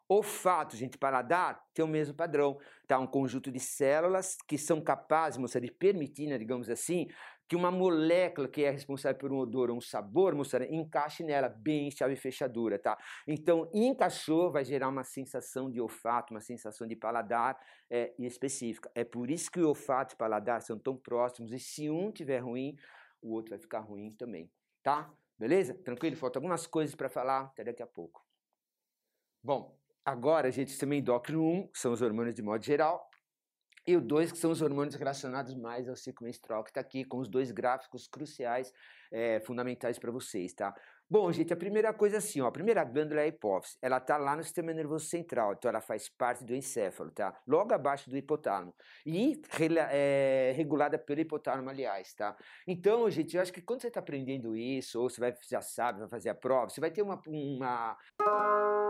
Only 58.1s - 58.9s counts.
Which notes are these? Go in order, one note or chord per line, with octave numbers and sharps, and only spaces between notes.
G#4
G#3
C4
G#3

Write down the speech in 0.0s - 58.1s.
Olfato, gente, paladar tem o mesmo padrão, tá? Um conjunto de células que são capazes, moça, de permitir, né, digamos assim, que uma molécula que é responsável por um odor ou um sabor, moça, encaixe nela bem chave fechadura, tá? Então, encaixou, vai gerar uma sensação de olfato, uma sensação de paladar é, específica. É por isso que o olfato e o paladar são tão próximos e se um tiver ruim, o outro vai ficar ruim também, tá? Beleza? Tranquilo? Faltam algumas coisas para falar, até daqui a pouco. Bom, agora a gente também endócrino 1, que são os hormônios de modo geral, e o 2, que são os hormônios relacionados mais ao ciclo menstrual, que está aqui com os dois gráficos cruciais, é, fundamentais para vocês, tá? Bom, gente, a primeira coisa é assim, ó, a primeira glândula é a hipófise. Ela tá lá no sistema nervoso central, então ela faz parte do encéfalo, tá? Logo abaixo do hipotálamo. E é, regulada pelo hipotálamo, aliás, tá? Então, gente, eu acho que quando você está aprendendo isso, ou você vai, já sabe, vai fazer a prova, você vai ter uma, uma